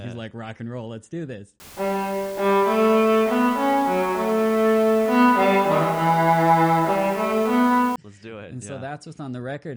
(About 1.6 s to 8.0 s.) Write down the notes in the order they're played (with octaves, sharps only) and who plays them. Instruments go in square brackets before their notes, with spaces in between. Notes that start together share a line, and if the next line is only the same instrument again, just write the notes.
[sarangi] G3
G3
A3
B3
C#4
F#3
A3
B3
G3
E3
E3
G3
A3
B3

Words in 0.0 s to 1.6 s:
He's like, rock and roll, let's do this.